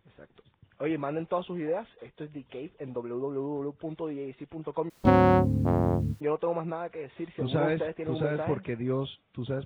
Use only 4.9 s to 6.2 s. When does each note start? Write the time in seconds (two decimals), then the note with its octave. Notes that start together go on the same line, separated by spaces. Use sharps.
5.05 D2 G#2 F#3 C4
5.65 F2